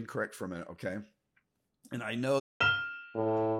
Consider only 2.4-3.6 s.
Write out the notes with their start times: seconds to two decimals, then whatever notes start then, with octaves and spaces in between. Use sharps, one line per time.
2.61 F6 E7 G7
3.15 A2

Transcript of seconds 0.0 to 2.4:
incorrect for a minute, okay? And I know